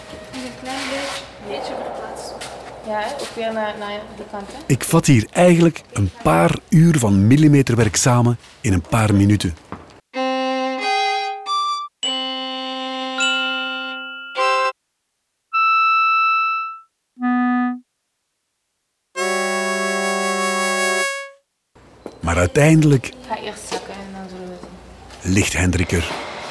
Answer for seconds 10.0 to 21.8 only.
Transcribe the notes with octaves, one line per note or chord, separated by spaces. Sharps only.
C4
G#4 G5
D6
C4 F#7
F6 E7 F#7
G4 C5 E6
E6
B3
G3 F#4 C#5 E5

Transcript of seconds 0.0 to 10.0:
Ja, ook weer naar, naar de kant. Hè? Ik vat hier eigenlijk een paar uur van millimeterwerk samen in een paar minuten.